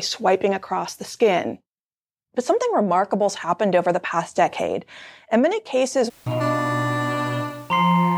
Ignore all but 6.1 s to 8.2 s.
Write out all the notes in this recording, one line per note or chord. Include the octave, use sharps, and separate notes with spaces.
B2 D#4 F4
D4
F3 A#5 C6 C7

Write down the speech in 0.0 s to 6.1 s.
swiping across the skin. But something remarkable has happened over the past decade. In many cases,